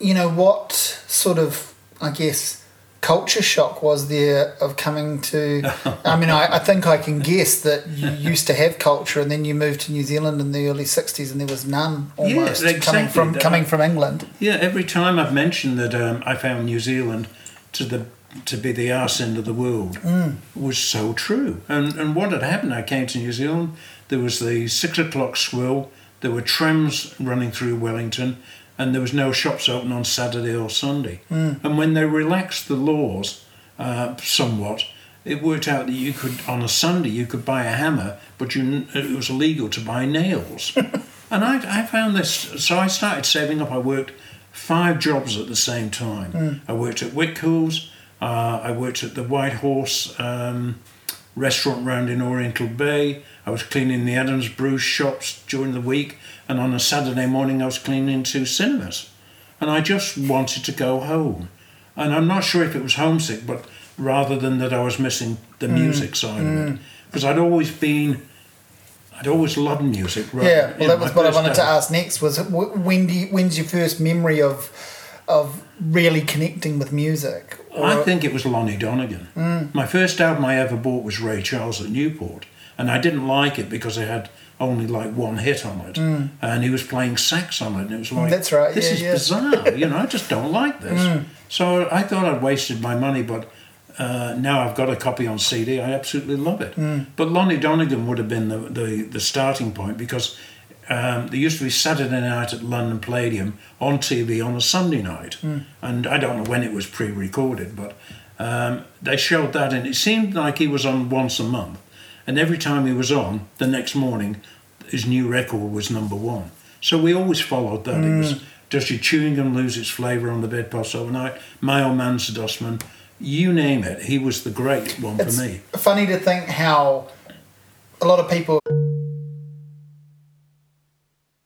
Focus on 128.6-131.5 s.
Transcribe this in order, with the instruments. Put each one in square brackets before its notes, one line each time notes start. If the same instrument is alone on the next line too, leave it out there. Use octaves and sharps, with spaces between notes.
[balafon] D3 A#4